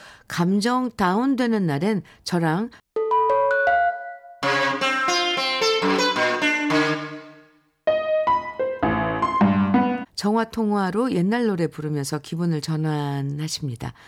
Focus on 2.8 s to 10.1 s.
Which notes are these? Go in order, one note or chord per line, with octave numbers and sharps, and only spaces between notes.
A4
B5
C#5
F#6
F5
C3
C4
F4
C4
A4
F#2
B4
A#2
D4
D3
D#5
B5
C5
A1
C6
G2
B3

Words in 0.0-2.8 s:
감정 다운되는 날엔 저랑